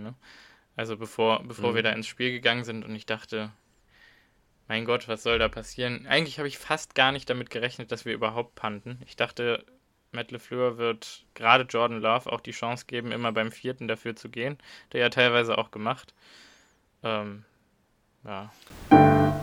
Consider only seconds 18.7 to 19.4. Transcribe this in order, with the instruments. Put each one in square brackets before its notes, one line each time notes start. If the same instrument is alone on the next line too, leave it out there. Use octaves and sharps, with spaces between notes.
[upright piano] G2 D3 A3 G5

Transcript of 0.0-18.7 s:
Ne? Also bevor, bevor mhm. wir da ins Spiel gegangen sind und ich dachte, mein Gott, was soll da passieren? Eigentlich habe ich fast gar nicht damit gerechnet, dass wir überhaupt panten. Ich dachte, Matt LeFleur wird gerade Jordan Love auch die Chance geben, immer beim vierten dafür zu gehen. Der ja teilweise auch gemacht. Ähm, ja.